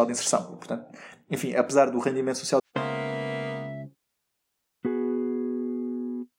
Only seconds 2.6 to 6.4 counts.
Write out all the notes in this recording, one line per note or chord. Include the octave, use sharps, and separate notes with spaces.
C#2 C#3 A#3 B3 C5 E5
B3 F#4 G#4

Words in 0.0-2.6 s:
de inserção. Portanto, enfim, apesar do rendimento social